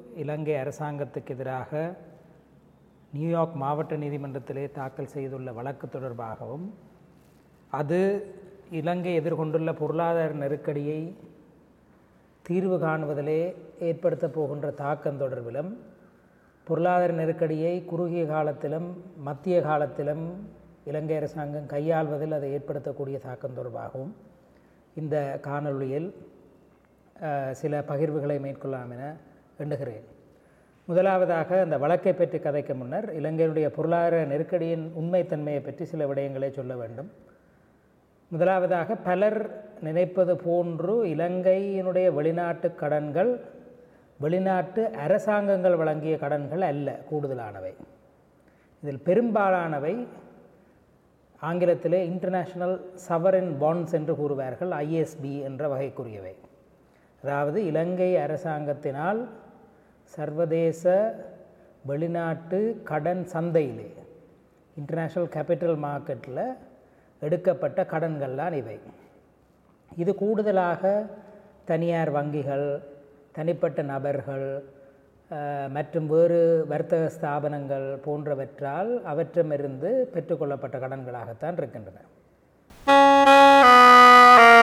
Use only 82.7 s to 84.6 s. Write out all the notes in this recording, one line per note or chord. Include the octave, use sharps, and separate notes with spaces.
C#4
C#4
B3
A#3